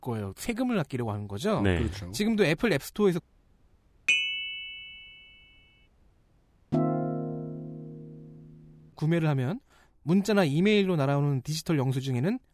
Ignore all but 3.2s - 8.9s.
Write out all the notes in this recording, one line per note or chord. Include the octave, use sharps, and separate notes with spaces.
C#7 D#7 E7 F#7
D#3 A#3 C4 F4 E5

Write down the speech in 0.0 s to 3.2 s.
거예요. 세금을 아끼려고 하는 거죠. 네. 그렇죠. 지금도 애플 앱스토어에서